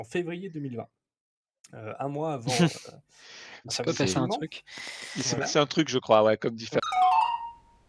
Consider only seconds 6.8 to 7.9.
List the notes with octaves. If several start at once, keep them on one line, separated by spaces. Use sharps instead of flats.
D#6
F#5
C6
A5
A#5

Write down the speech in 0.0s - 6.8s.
février 2020. Euh, un mois avant. euh, C'est enfin, pas passé un truc? Il s'est Voilà. un truc, je crois, ouais, comme dit Ouais.